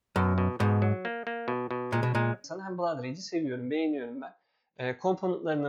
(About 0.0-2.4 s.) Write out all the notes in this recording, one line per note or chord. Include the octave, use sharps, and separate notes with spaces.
F#2 B2
B2
G#2 B2
F#3
A#3
A#3
B2
B2
A#2 G#3
B2
A#2 G#3